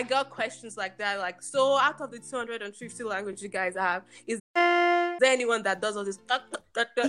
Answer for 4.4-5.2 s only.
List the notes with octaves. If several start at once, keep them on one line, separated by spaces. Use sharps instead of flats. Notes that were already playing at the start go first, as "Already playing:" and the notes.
F4